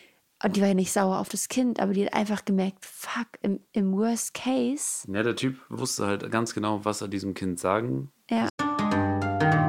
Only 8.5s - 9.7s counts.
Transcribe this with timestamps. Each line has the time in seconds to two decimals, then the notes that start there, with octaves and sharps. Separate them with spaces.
8.59 D4
8.79 G#3
8.91 G2
9.21 F5
9.40 D#3
9.52 A#2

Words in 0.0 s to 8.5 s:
und die war ja nicht sauer auf das Kind, aber die hat einfach gemerkt, fuck, im, im Worst Case. Ja, der Typ wusste halt ganz genau, was er diesem Kind sagen ja.